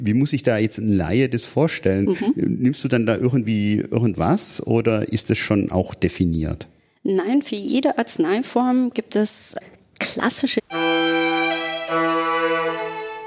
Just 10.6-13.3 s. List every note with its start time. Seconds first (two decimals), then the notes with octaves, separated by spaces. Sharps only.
10.72 E3 G5
11.50 E5
11.89 E3 B4
12.66 A4